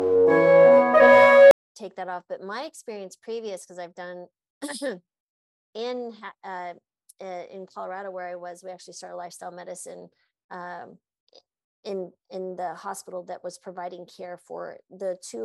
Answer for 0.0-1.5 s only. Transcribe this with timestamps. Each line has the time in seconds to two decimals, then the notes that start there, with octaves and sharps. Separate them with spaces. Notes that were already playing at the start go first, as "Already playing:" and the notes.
Already playing: F#2
0.27 E3 C#5
0.64 B3
0.94 D#5
1.00 B3 C#5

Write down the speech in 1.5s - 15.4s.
take that off but my experience previous because i've done in uh, in colorado where i was we actually started lifestyle medicine um, in in the hospital that was providing care for the two